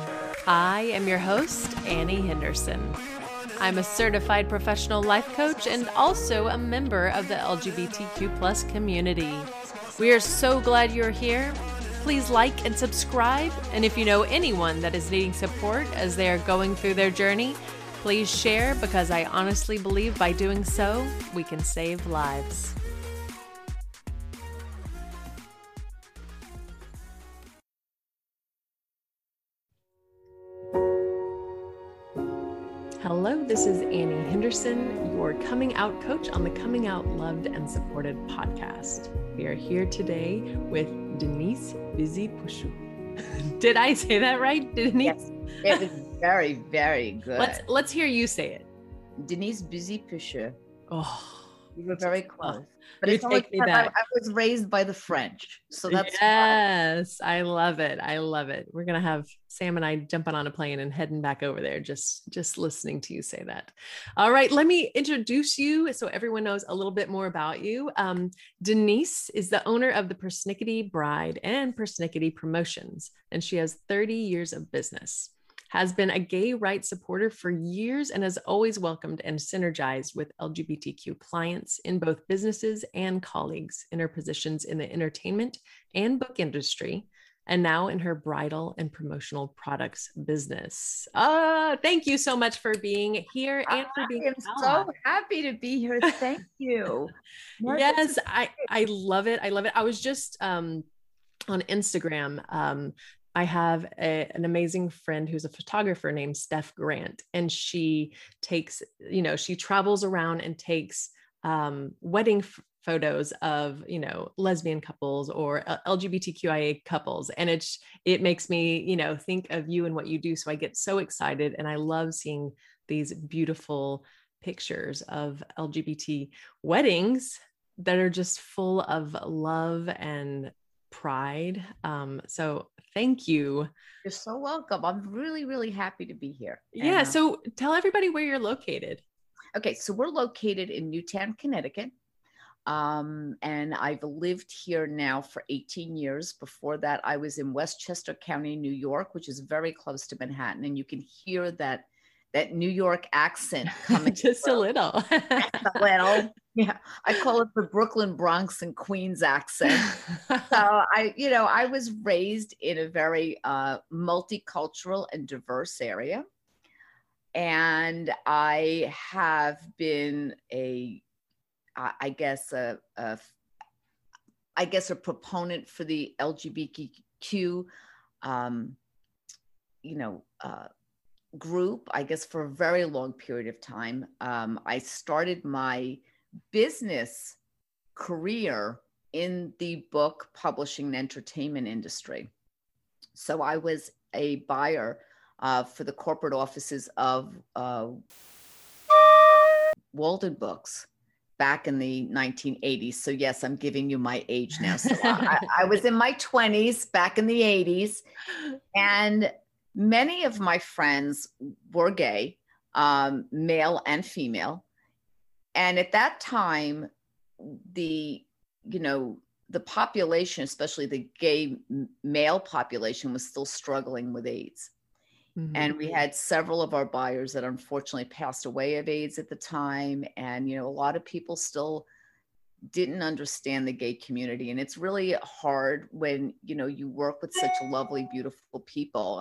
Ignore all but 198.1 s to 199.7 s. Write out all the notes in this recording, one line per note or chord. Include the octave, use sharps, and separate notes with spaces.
D#5 D6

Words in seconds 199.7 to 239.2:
Waldenbooks back in the 1980s. So, yes, I'm giving you my age now. So, I, I was in my 20s back in the 80s. And many of my friends were gay um, male and female. And at that time, the, you know, the population, especially the gay male population, was still struggling with AIDS. Mm-hmm. And we had several of our buyers that unfortunately passed away of AIDS at the time. And, you know, a lot of people still didn't understand the gay community. And it's really hard when, you know, you work with such lovely, beautiful people.